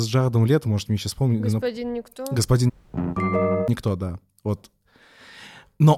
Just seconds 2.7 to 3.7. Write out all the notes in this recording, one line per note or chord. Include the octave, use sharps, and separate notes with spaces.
G1 F2
G2 F#3 D6 C7
A#4 D#5